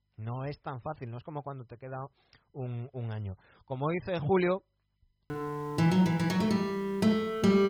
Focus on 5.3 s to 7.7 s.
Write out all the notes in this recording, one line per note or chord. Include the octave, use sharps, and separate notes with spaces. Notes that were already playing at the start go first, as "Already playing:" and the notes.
Already playing: D3
E3
F#3
E3
E3
F#3
A3
G3
A3
G3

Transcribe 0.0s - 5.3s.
No es tan fácil, no es como cuando te queda un, un año. Como dice Julio,